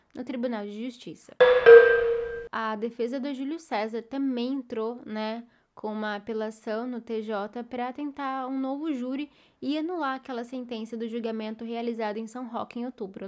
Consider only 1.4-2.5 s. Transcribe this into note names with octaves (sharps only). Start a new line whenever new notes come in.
B4
A#4